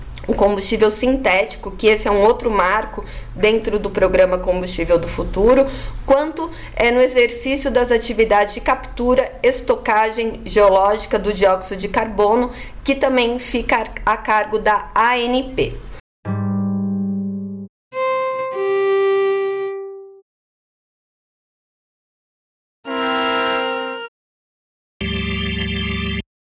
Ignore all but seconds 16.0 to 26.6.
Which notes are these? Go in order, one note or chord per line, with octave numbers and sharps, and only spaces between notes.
G#2 G3
C5
G4
C4 E4 A#4 F6
D2 G#2 F3 G3 A3 G4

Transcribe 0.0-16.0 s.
o combustível sintético, que esse é um outro marco dentro do programa Combustível do Futuro, quanto é no exercício das atividades de captura, estocagem geológica do dióxido de carbono, que também fica a cargo da ANP.